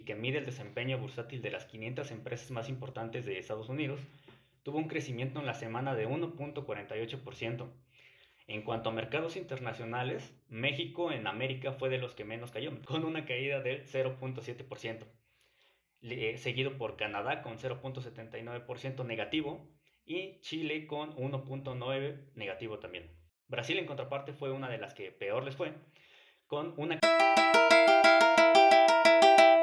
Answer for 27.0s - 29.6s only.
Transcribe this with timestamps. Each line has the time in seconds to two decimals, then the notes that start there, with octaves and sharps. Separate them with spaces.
27.03 E4 E5
27.20 G4
27.37 E4 E5
27.54 A#4
27.70 E4 F5
27.87 G4
28.04 E4 F5
28.21 A#4
28.38 E4
28.55 G4
28.71 E4
28.88 A#4
29.05 E4
29.22 G4
29.38 E4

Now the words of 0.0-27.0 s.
que mide el desempeño bursátil de las 500 empresas más importantes de Estados Unidos, tuvo un crecimiento en la semana de 1.48%. En cuanto a mercados internacionales, México en América fue de los que menos cayó, con una caída del 0.7%, seguido por Canadá con 0.79% negativo y Chile con 1.9 negativo también. Brasil en contraparte fue una de las que peor les fue, con una